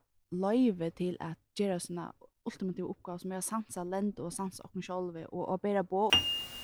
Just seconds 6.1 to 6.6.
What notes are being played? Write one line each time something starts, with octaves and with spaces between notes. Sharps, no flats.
F7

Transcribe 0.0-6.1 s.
løyve til at gjøre sånne ultimative oppgaver som er å sansa lente og sansa okken sjolve og, og bare bo